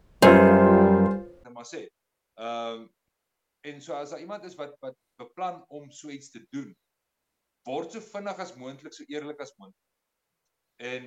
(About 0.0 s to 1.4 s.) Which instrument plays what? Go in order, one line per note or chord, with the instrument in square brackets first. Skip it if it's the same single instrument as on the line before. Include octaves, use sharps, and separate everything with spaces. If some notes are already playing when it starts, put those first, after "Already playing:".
[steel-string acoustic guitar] F#2 [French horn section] G3 [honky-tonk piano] F4 B4 C5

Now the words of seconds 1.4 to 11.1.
net maar sê. Ehm um, en so as daar iemand is wat wat beplan om so iets te doen word so vinnig as moontlik so eerlik as moontlik. En